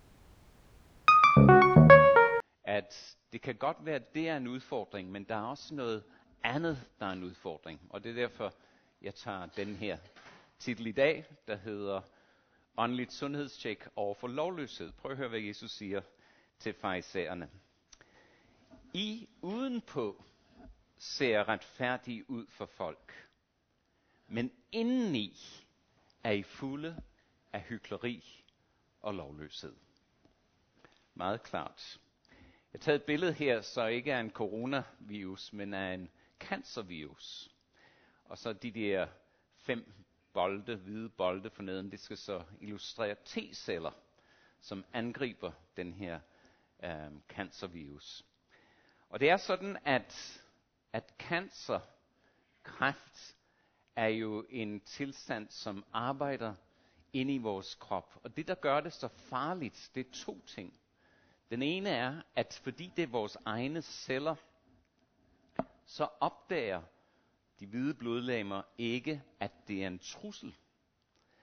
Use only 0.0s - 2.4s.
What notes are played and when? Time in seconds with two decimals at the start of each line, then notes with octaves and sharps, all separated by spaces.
1.08 D#6
1.24 D6
1.37 C#2
1.49 F#4
1.62 C#6
1.76 D#2
1.90 C#5
2.16 A#4